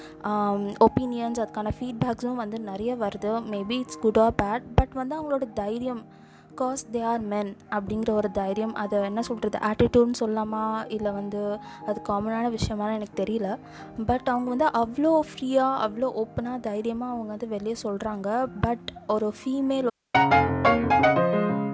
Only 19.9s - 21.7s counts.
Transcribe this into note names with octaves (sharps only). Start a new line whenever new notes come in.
C#3 F#5 A#5
F1 F5 G#5
F1
D#2 C#5 F5
F1
F5 G#5
C#3 D#5 F#5
F3 C5 D#5
G#3
C#3